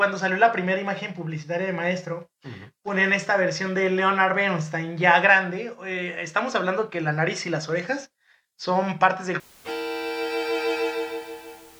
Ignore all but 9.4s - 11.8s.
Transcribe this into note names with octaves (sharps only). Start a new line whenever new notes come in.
E4 A#4 G5 A5